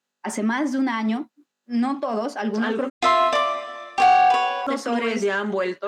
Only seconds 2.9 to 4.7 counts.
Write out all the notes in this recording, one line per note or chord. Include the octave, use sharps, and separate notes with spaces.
F4 E5 C6
D5 D6
G4 C#5 F#5
B4 C#5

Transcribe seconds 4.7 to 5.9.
clubes ya han vuelto.